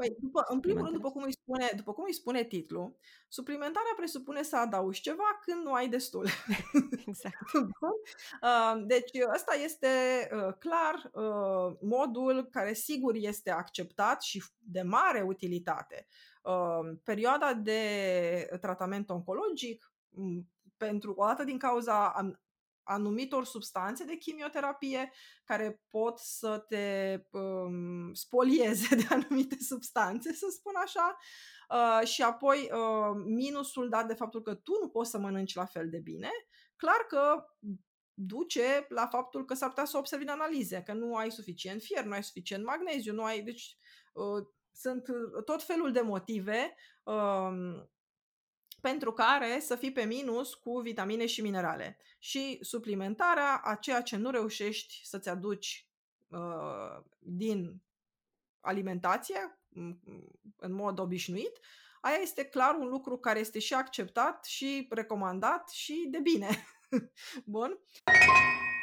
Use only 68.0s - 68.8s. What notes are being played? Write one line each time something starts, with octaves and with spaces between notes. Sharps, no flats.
A#6
C#7
D#7
C6
D#7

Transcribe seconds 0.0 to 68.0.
Păi, după, în primul rând, după cum, îi spune, după cum îi spune titlul, suplimentarea presupune să adaugi ceva când nu ai destul. exact. Uh, deci ăsta este uh, clar uh, modul care sigur este acceptat și de mare utilitate. Perioada de tratament oncologic pentru o dată din cauza anumitor substanțe de chimioterapie care pot să te um, spolieze de anumite substanțe, să spun așa, uh, și apoi uh, minusul dat de faptul că tu nu poți să mănânci la fel de bine, clar că duce la faptul că s-ar putea să observi în analize, că nu ai suficient fier, nu ai suficient magneziu, nu ai... Deci uh, sunt tot felul de motive uh, pentru care să fii pe minus cu vitamine și minerale. Și suplimentarea a ceea ce nu reușești să-ți aduci uh, din alimentație în mod obișnuit, aia este clar un lucru care este și acceptat și recomandat și de bine. Bun.